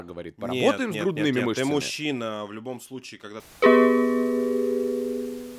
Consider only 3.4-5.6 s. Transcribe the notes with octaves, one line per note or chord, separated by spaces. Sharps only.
B3 G4 G#4 B4